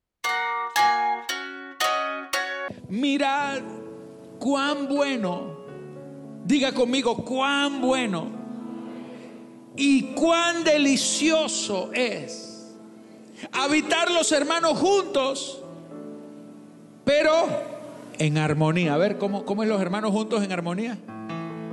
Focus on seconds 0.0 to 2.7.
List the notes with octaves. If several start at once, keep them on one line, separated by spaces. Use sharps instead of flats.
A#3 F#4 F#5
A#3 D#4 F#4 G#5
C#4 F#4
C#4 F#4 D#5
C#4 F#4 C#5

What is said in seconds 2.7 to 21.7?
mirad cuán bueno, diga conmigo, cuán bueno y cuán delicioso es habitar los hermanos juntos, pero en armonía. A ver, ¿cómo, cómo es los hermanos juntos en armonía?